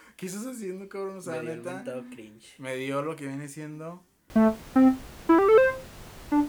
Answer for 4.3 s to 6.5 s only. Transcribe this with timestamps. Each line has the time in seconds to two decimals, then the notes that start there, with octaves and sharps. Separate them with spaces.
4.36 A3
4.76 C4
5.29 E4
5.38 G4
5.48 A4
5.58 C5
6.32 D4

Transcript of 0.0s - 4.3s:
¿Qué estás haciendo, cabrón? O sea, me dio neta, cringe. me dio lo que viene siendo